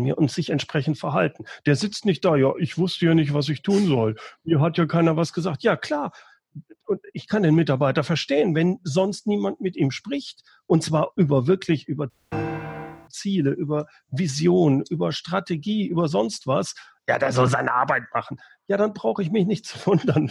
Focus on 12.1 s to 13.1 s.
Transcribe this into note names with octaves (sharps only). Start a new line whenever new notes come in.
A1 D2 D#3 E3 G5 E7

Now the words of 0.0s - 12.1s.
mir und sich entsprechend verhalten. Der sitzt nicht da, ja, ich wusste ja nicht, was ich tun soll. Mir hat ja keiner was gesagt. Ja, klar. Und ich kann den Mitarbeiter verstehen, wenn sonst niemand mit ihm spricht. Und zwar über wirklich über